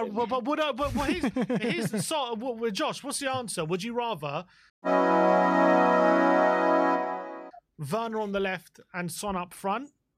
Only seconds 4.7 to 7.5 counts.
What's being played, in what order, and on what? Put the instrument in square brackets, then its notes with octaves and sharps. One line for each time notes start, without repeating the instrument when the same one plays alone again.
[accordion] F#3 B3 C#4 E4 D#5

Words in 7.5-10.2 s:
Werner on the left and Son up front,